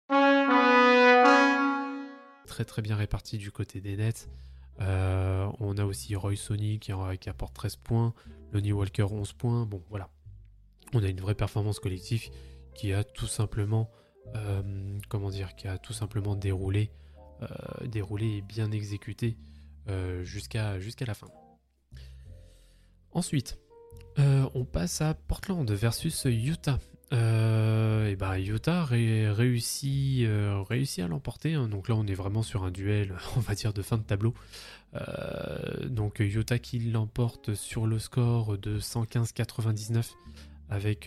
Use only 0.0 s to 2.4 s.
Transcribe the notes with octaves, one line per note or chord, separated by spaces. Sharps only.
C#4
B3
C#4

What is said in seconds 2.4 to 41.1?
très très bien répartie du côté des Nets. on a aussi Roy Sony qui, qui, apporte 13 points, Lonnie Walker 11 points. Bon voilà, on a une vraie performance collective qui a tout simplement euh, comment dire, qui a tout simplement déroulé, euh, déroulé et bien exécuté euh, jusqu'à la fin. Ensuite, on passe à Portland versus Utah. et ben Utah réussit, réussit à l'emporter. Hein. Donc là, on est vraiment sur un duel, on va dire, de fin de tableau. donc Utah qui l'emporte sur le score de 115-99 avec